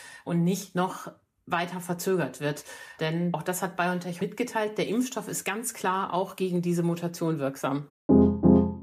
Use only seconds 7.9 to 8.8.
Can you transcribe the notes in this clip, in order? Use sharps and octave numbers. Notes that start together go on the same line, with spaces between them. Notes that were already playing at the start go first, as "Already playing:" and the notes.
F2 C3 F3 G#3
F2 C3 F3 G#3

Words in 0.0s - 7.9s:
und nicht noch weiter verzögert wird. Denn auch das hat BioNTech mitgeteilt. Der Impfstoff ist ganz klar auch gegen diese Mutation wirksam.